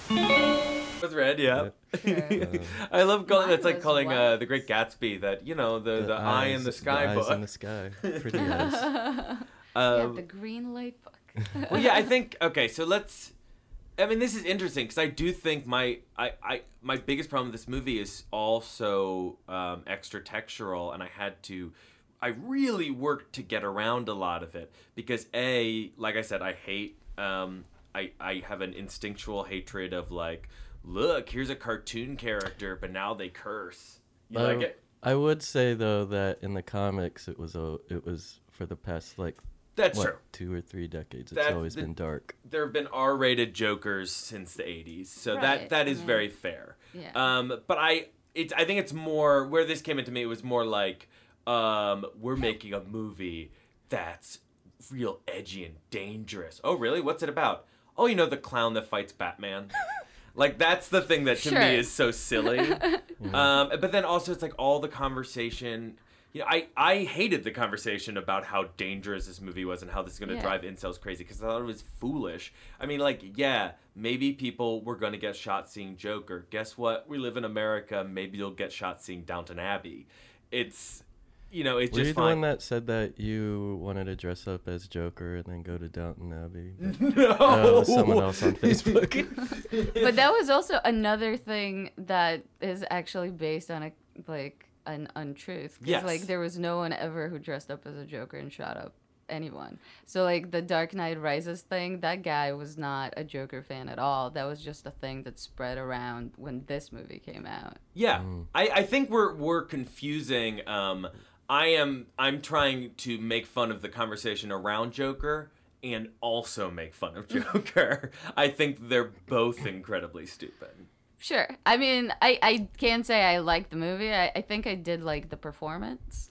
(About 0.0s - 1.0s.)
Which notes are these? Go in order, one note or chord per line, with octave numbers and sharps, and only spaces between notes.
A3
F4
G#4
C#5
D4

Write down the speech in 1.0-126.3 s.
was red. Yeah, Sure. I love calling. Mine That's like calling uh, the Great Gatsby. That you know the the, eye in the sky eyes book. in the sky. Pretty eyes. yeah, Um, the Green Light Book. well, yeah, I think okay. So let's. I mean, this is interesting because I do think my I, I my biggest problem with this movie is also um, extra textural, and I had to. I really worked to get around a lot of it because a, like I said, I hate. Um, I I have an instinctual hatred of like, look, here's a cartoon character, but now they curse. You like Um, it? I would say though that in the comics it was a it was for the past like That's what, true. two or three decades. It's That's always the- been dark. there have been R-rated Jokers since the '80s, so that Right, that I is mean, very fair. yeah. Um, but I, it's I think it's more where this came into me. It was more like, um, we're making a movie that's real edgy and dangerous. Oh, really? What's it about? Oh, you know the clown that fights Batman. like that's the thing that to Sure. me is so silly. um, but then also it's like all the conversation. You know, I, I hated the conversation about how dangerous this movie was and how this is going to Yeah. drive incels crazy because I thought it was foolish. I mean, like, yeah, maybe people were going to get shot seeing Joker. Guess what? We live in America. Maybe you'll get shot seeing Downton Abbey. It's, you know, it's Were you just the one that said that you wanted to dress up as Joker and then go to Downton Abbey? But, no, uh, someone else on Facebook. but that was also another thing that is actually based on a like an untruth. 'Cause, Yes. Like there was no one ever who dressed up as a Joker and shot up anyone. So like the Dark Knight Rises thing, that guy was not a Joker fan at all. That was just a thing that spread around when this movie came out. Yeah, I, I think we're we're confusing. Um, I am I'm trying to make fun of the conversation around Joker and also make fun of Joker. I think they're both incredibly stupid. Sure. I mean, I, I can't say I liked the movie. I, I think I did like the performance.